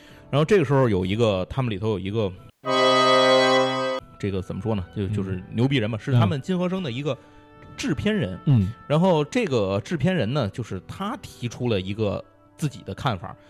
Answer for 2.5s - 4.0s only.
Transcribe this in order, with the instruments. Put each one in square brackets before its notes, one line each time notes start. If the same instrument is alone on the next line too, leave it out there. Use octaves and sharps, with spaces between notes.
[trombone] C3 [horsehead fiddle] C5 [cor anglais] D#5 [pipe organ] B5 C#6